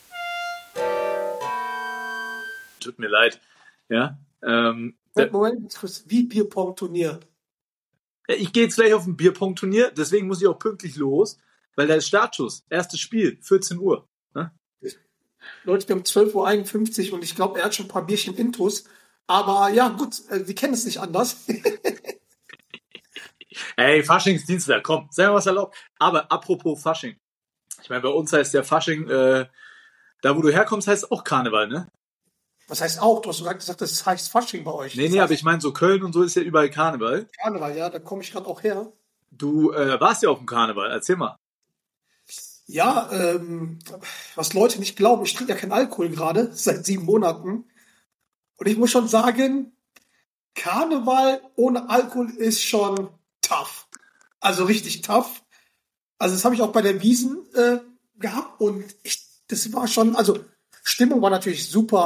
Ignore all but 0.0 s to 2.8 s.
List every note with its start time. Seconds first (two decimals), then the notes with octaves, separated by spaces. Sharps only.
0.13 F5
0.76 F3 G3 D#4 G4 B4 C#5 A5
1.41 A#3 F#4 A4 B5 G6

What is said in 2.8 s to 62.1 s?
Tut mir leid. Ja. Ähm, Moment, Moment, wie Bierpong-Turnier. Ich gehe jetzt gleich auf ein Bierpong-Turnier, deswegen muss ich auch pünktlich los, weil da ist Startschuss. Erstes Spiel, 14 Uhr. Ne? Leute, wir haben 12.51 Uhr und ich glaube, er hat schon ein paar Bierchen Intus. Aber ja, gut, äh, wir kennen es nicht anders. Ey, Faschingsdienstag, komm, sei mal was erlaubt. Aber apropos Fasching. Ich meine, bei uns heißt der Fasching, äh, da wo du herkommst, heißt auch Karneval, ne? Was heißt auch? Du hast sogar gesagt, das heißt Fasching bei euch. Nee, Das nee, heißt aber ich meine, so Köln und so ist ja überall Karneval. Karneval, ja, da komme ich gerade auch her. Du äh, warst ja auf dem Karneval, erzähl mal. Ja, ähm, was Leute nicht glauben, ich trinke ja keinen Alkohol gerade, seit sieben Monaten. Und ich muss schon sagen, Karneval ohne Alkohol ist schon tough. Also richtig tough. Also das habe ich auch bei der Wiesen äh, gehabt und ich, das war schon, also Stimmung war natürlich super.